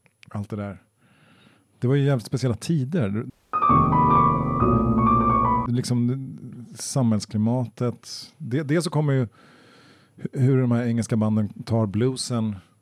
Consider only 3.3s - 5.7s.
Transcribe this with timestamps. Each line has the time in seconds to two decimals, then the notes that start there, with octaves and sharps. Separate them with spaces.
3.53 D#6
3.62 D6
3.69 F1 D#2 D#3 G3 C#6
3.92 B5
4.10 D6
4.15 C#6
4.60 B1 A#2 F#3 A3 D#6
4.98 C#6
5.06 D6
5.20 D6
5.30 C#6
5.45 B5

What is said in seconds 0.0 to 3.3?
allt det där. Det var ju jävligt speciella tider.